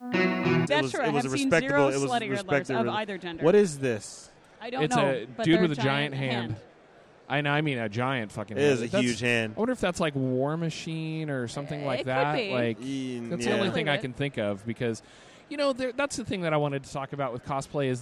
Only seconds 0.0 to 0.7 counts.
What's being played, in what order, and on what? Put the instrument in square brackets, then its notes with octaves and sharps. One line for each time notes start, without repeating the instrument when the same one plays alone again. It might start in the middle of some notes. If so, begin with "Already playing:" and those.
Already playing: [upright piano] B3
[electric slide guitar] F#3 [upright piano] E4
[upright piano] B2 [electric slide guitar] E3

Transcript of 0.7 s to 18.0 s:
that's it was. true. It I was have a seen respectable. zero It was slutty respectable. Riddlers of either gender. What is this? I don't it's know. a but dude with a giant hand. I know. I mean, a giant fucking. It head. is a That's- huge hand. I wonder if that's like War Machine or something Uh, like it could that. be. Like Mm, that's yeah. the only thing I can think of because, you know, there, that's the thing that I wanted to talk about with cosplay is